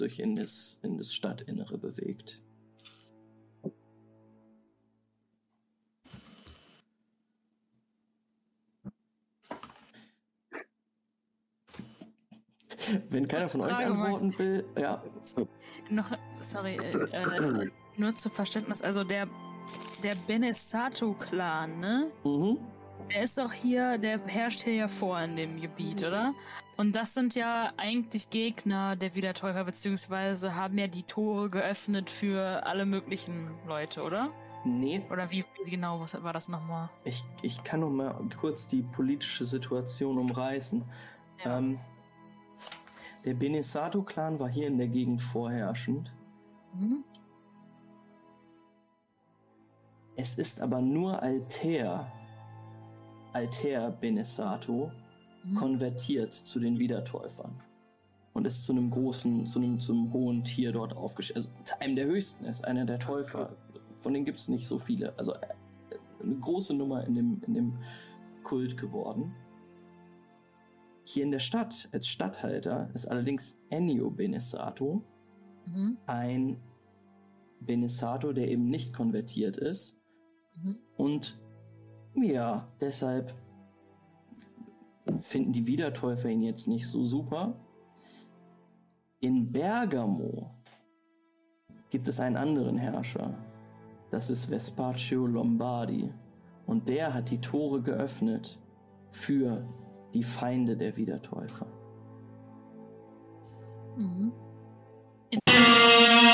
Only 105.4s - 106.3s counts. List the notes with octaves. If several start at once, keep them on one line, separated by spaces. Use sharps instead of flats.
B3
A#3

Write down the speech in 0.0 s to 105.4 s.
euch in das, in das Stadtinnere bewegt. Wenn keiner von euch antworten will, ja. Noch, sorry, äh, äh nur zu Verständnis, also der, der Benesato-Clan, ne? Mhm. Der ist doch hier, der herrscht hier ja vor in dem Gebiet, mhm. oder? Und das sind ja eigentlich Gegner der Wiedertäufer, beziehungsweise haben ja die Tore geöffnet für alle möglichen Leute, oder? Nee. Oder wie genau was war das nochmal? Ich, ich kann noch mal kurz die politische Situation umreißen. Ja. Ähm, der Benesato-Clan war hier in der Gegend vorherrschend. Mhm. Es ist aber nur Alter, Alter Benesato, mhm. konvertiert zu den Wiedertäufern. Und ist zu einem großen, zu einem, zu einem hohen Tier dort aufgestellt. Also einem der höchsten, ist einer der Täufer. Von denen gibt es nicht so viele. Also äh, eine große Nummer in dem, in dem Kult geworden. Hier in der Stadt, als Statthalter, ist allerdings Ennio Benesato mhm. ein Benesato, der eben nicht konvertiert ist, Mhm. Und ja, deshalb finden die Wiedertäufer ihn jetzt nicht so super. In Bergamo gibt es einen anderen Herrscher. Das ist Vespaccio Lombardi. Und der hat die Tore geöffnet für die Feinde der Wiedertäufer. Mhm. In